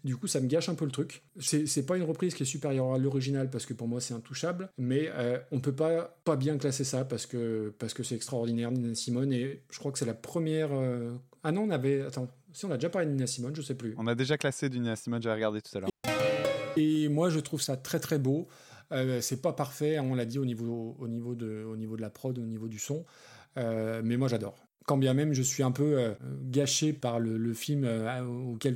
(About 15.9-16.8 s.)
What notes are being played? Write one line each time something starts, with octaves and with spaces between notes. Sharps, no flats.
C4 D#4
D3
C#5